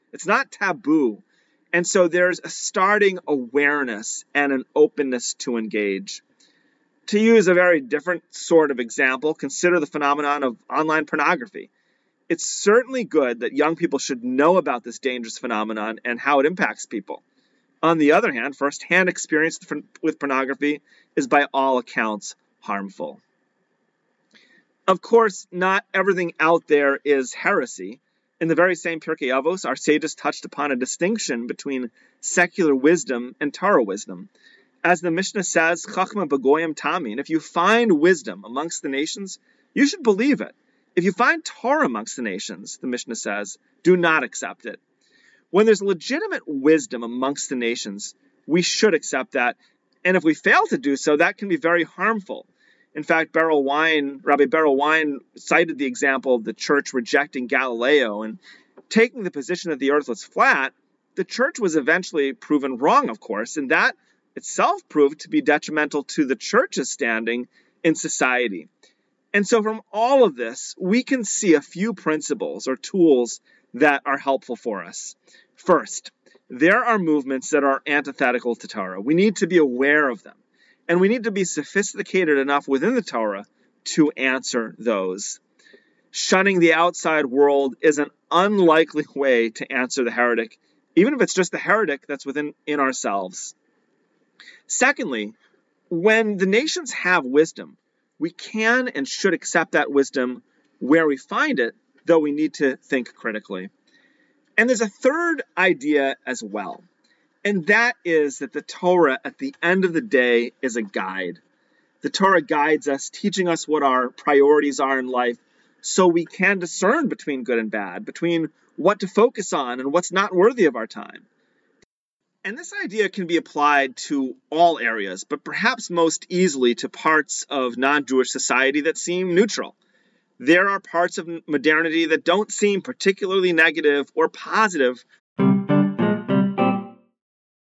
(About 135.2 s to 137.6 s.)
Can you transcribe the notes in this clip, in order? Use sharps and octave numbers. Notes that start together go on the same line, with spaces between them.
D2 C3 G3
D3 G3 D4
A#2 F3 G#3
D2 C3 G3
A#2 G3 C4 G4